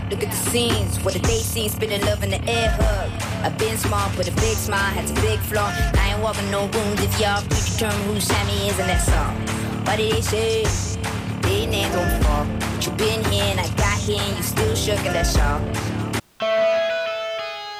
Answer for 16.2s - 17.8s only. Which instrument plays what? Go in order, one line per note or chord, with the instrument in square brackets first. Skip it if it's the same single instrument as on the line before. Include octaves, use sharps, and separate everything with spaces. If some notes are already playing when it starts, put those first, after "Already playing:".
[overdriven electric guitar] A3 [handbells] E5
[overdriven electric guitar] B3
G#4
B4
A4
G#4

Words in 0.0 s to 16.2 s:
Look at the scenes, what the day scene, spinning love in the air hug. I've been small, but a big smile, has a big flaw. I ain't walking no wounds if y'all can't determine who Sammy is in that song. What did they say? They ain't gon' fall. But you been here and I got here and you still shook in that shawl.